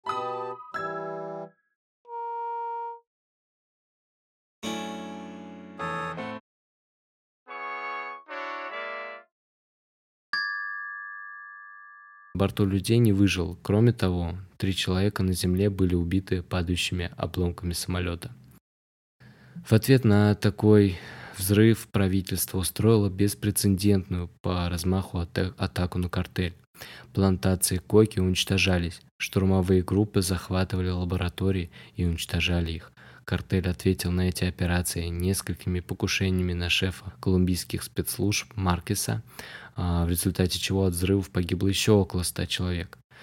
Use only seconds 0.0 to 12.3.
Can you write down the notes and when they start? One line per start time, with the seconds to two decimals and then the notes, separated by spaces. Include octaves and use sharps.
0.06 B2 G4 A5 B5 D#6
0.74 E3 G3 E6 G#6
2.07 A#4
4.63 F#2 A3 C#4 D4 E4 G#5
5.79 F1 E2 A4 C#5 D#6
6.17 A2 A3 C4 F#5
7.48 B3 E4 G#4 C#5 C#6
8.29 D4 E4 F#4 C#5
8.70 G#3 A#3 F4 D5 E5
10.33 D6 G#6 A6